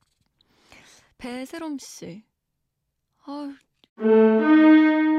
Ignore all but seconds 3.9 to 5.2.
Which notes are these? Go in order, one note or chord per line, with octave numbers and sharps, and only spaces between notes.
A3
D#4